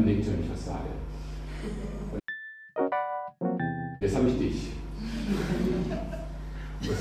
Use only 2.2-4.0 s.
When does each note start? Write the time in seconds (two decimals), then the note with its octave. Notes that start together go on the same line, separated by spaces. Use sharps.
2.28 A6
2.76 C#4 F#4 A#4 D#5
2.92 D5 F#5 B5
3.41 F3 F#3 A#3 C4 F4 F#4
3.60 E2 C3 G5 A6